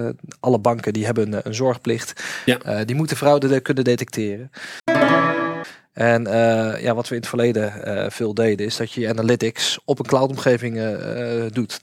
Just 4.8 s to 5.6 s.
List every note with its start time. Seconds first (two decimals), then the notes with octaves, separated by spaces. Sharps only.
4.88 E4
4.95 D3
5.01 C#4
5.08 E3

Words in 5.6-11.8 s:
En uh, ja, wat we in het verleden uh, veel deden, is dat je analytics op een cloudomgeving uh, doet.